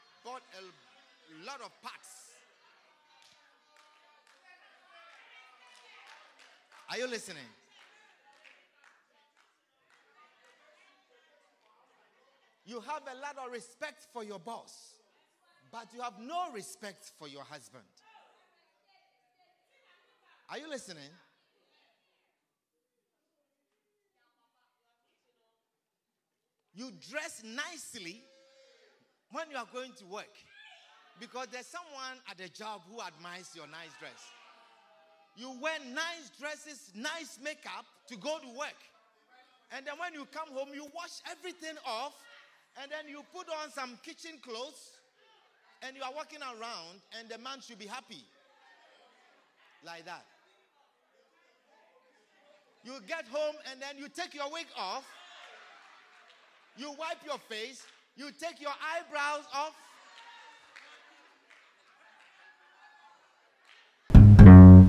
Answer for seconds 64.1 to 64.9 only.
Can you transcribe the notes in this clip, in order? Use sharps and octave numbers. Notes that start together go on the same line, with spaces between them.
G#2
G#2
F#2